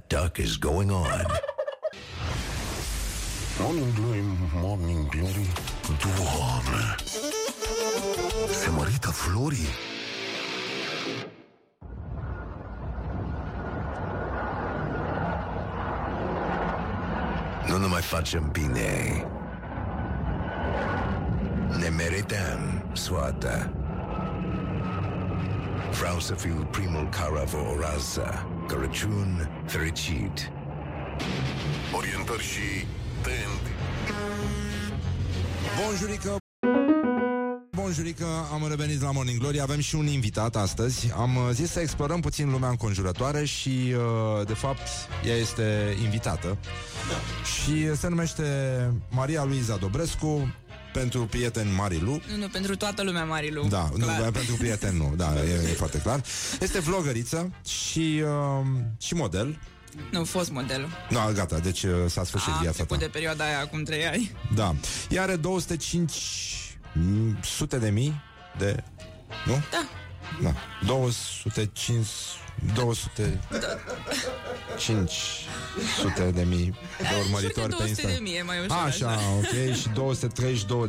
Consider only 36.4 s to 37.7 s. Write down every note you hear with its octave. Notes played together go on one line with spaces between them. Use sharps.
B3
C#4
D#4
B3
B3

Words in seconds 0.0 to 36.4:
duck is going on? Morning Glory, Morning Glory Doamne Se mărită florii Nu ne mai facem bine. Ne merităm soarta. Vreau să fiu primul care vă urează Crăciun fericit. Orientări și tend Bonjurică,